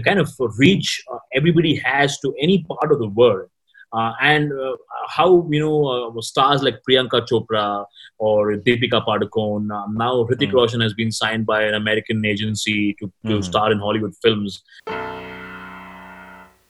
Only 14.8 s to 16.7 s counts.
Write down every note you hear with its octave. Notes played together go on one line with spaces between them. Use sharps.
B1 F#2 A4